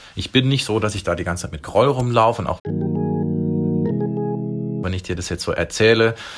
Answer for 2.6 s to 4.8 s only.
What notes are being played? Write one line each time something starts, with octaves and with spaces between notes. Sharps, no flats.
G2 D#3 F#3 A#3 G#4
G4
G#4
C3 E3 G#3 A#4
G#4
G#4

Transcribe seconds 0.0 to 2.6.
Ich bin nicht so, dass ich da die ganze Zeit mit Groll rumlaufe und auch